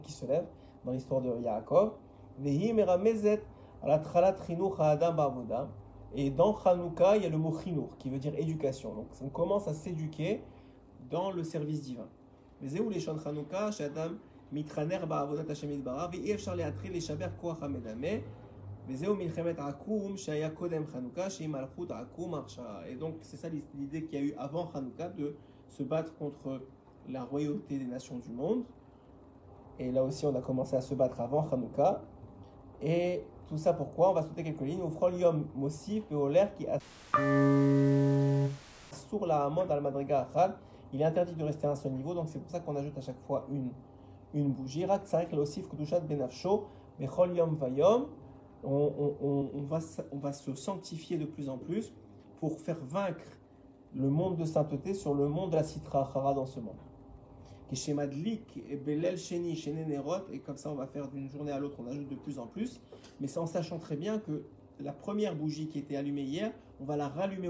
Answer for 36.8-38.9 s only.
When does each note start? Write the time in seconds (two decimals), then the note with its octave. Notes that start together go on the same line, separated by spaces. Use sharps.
37.14 C#3 D5 D6